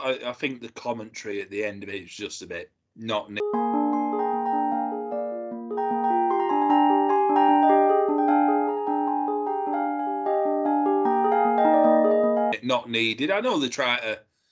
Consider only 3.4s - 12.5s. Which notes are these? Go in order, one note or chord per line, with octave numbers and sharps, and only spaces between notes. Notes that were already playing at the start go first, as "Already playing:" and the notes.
Already playing: G#4
A#3 G#5 C6
D4
A#3 G#5 C6
G#4
G5 A#5
A#3
G5 A#5
D4
A#3 F5 G#5
G#4
A#3 D5 F5
F4
A#3
G#4
G5 A#5
A#3
G5 A#5
F4
G4 C6
A#5
D4 G#5 C6
G#5
D4 G5 A#5
G4
G4 G#5 C6
D4
G5 A#5
D4
D#5 G5
G4
G#4
D4
G5
D4 F5 G#5
G#4
G#4 A#5
G#5
D4 G5 A#5
D4 G#5 C6
G#4
G4 G5 A#5
D4
F5 G#5
D4
F5 G#5
G4
G4 D#5 G5
D4
D4 F5 G#5
G4
A#3 G5 A#5
G#4
F5 G#5
A#3
D#5 G5
D#4
D5
A#3 D#5
G#4
D#5
A#3
F5 G#5